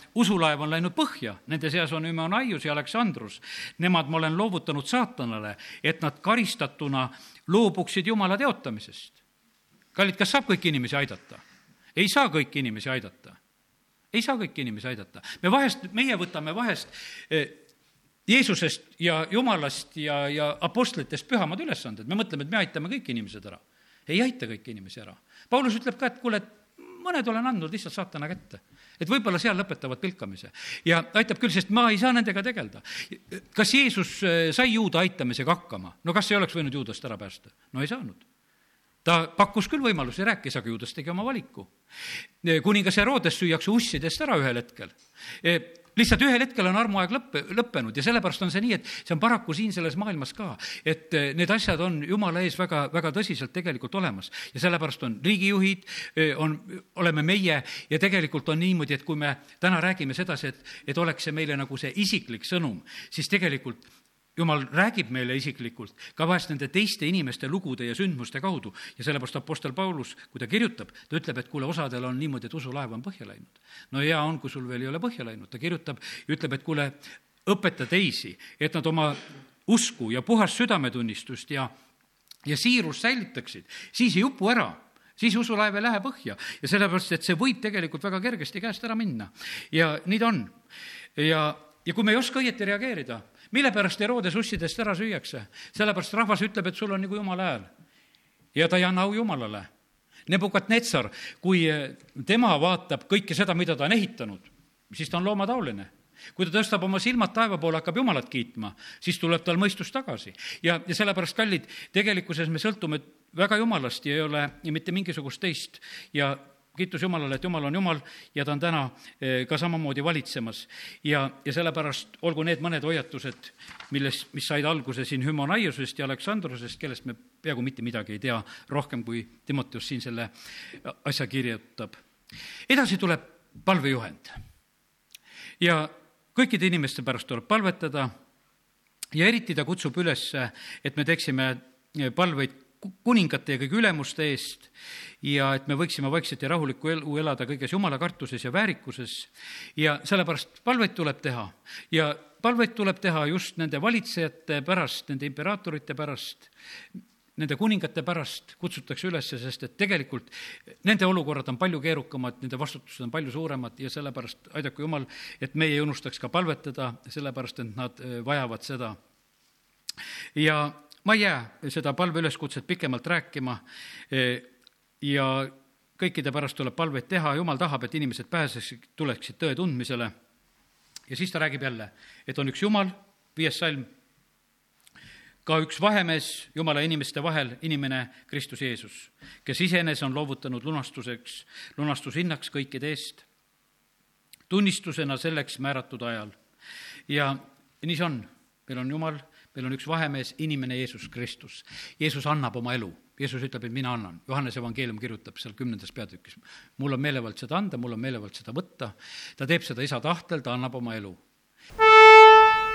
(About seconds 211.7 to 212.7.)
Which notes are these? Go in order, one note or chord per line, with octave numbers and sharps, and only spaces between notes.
A4